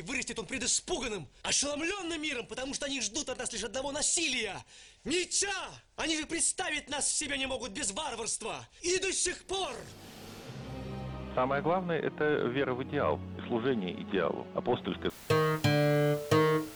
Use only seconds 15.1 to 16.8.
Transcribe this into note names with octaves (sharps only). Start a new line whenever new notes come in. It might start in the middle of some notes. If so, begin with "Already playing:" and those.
D#3
D3
D#3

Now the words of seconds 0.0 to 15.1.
вырастет он пред испуганным, ошеломленным миром, потому что они ждут от нас лишь одного насилия. Меча! Они же представить нас в себе не могут без варварства. И до сих пор Самое главное– это вера в идеал, служение идеалу, апостольское